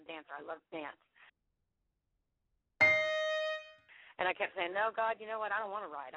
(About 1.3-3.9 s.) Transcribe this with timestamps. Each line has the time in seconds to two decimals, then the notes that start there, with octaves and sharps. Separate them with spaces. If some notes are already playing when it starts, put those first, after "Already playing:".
2.81 D#5 C7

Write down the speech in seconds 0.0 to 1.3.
was a dancer. I loved dance.